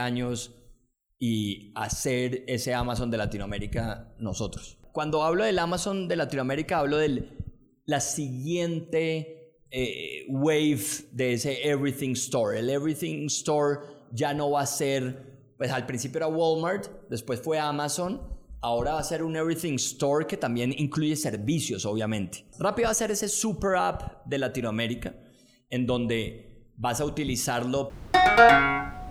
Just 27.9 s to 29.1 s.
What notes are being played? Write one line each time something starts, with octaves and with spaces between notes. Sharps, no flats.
F#4
G#3
A#3
C#3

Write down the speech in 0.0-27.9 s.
años y hacer ese Amazon de Latinoamérica nosotros. Cuando hablo del Amazon de Latinoamérica hablo de la siguiente eh, wave de ese Everything Store. El Everything Store ya no va a ser pues al principio era Walmart, después fue Amazon, ahora va a ser un Everything Store que también incluye servicios, obviamente. Rápido va a ser ese super app de Latinoamérica, en donde vas a utilizarlo